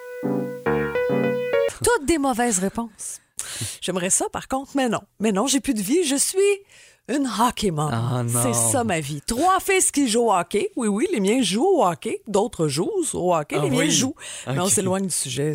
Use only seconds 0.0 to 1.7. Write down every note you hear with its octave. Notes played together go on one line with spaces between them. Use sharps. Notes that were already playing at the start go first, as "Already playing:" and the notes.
Already playing: B4
C#3 G3 B3 D4
D2 A#4
B4
C#3 G3 A#3
B4
A#4 C#5